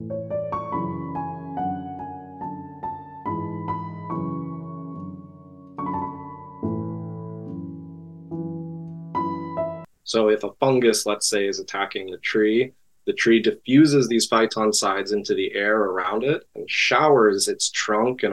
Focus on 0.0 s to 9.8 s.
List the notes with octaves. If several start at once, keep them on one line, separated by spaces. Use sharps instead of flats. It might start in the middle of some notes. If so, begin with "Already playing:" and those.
Already playing: A2 E3
C#5
D5
C#6
F#2 C#3 E3 B5
G#5
F#2 D3 F#5
G#5
F#2 D3 A5
A5
G#2 E3 B5
B5
F#2 C#3 E3 C#6
F#2 D3
F#2 D3 C#6
B5
A5
B5
A2 E3
F#2 E3
F#2 E3
F#2 E3 B5
E5